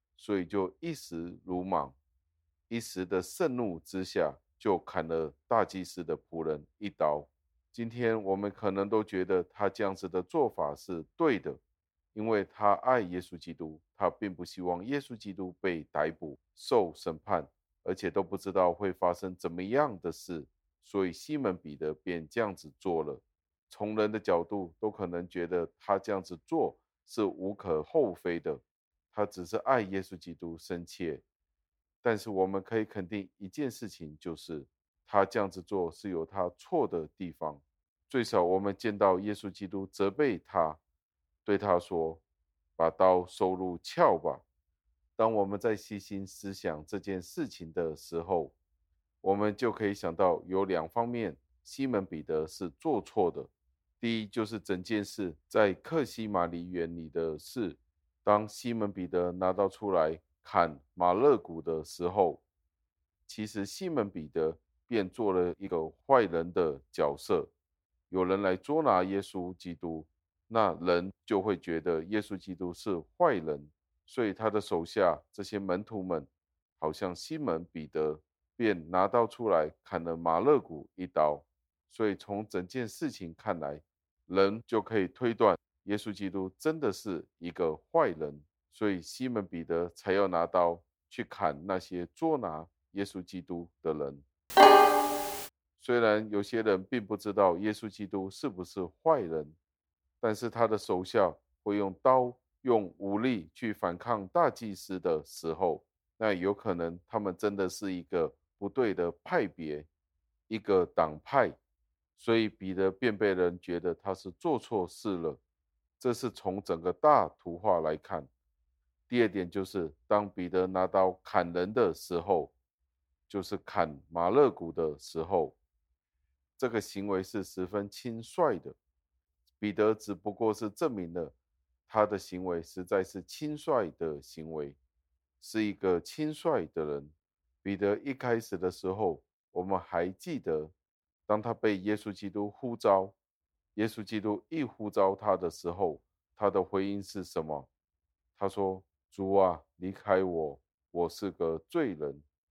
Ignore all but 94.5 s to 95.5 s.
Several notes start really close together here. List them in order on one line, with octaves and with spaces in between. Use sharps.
G4 D4 G#4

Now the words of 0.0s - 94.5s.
所以就一时鲁莽，一时的盛怒之下，就砍了大祭司的仆人一刀。今天我们可能都觉得他这样子的做法是对的，因为他爱耶稣基督，他并不希望耶稣基督被逮捕受审判，而且都不知道会发生怎么样的事，所以西门彼得便这样子做了。从人的角度，都可能觉得他这样子做是无可厚非的，他只是爱耶稣基督深切。但是我们可以肯定一件事情，就是他这样子做是有他错的地方。最少我们见到耶稣基督责备他，对他说：“把刀收入鞘吧。”当我们在细心思想这件事情的时候，我们就可以想到有两方面，西门彼得是做错的。第一就是整件事在克西马尼园里的事，当西门彼得拿刀出来砍马勒古的时候，其实西门彼得便做了一个坏人的角色。有人来捉拿耶稣基督，那人就会觉得耶稣基督是坏人，所以他的手下这些门徒们，好像西门彼得便拿刀出来砍了马勒古一刀。所以从整件事情看来，人就可以推断，耶稣基督真的是一个坏人，所以西门彼得才要拿刀去砍那些捉拿耶稣基督的人。